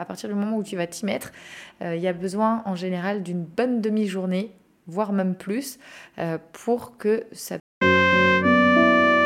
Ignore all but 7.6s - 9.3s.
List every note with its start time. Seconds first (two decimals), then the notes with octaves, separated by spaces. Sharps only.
7.81 F#2 C5
8.13 F#3
8.44 B3 D5
8.76 E4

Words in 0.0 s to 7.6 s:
partir du moment où tu vas t'y mettre, euh, il y a besoin en général d'une bonne demi-journée voire même plus, pour que ça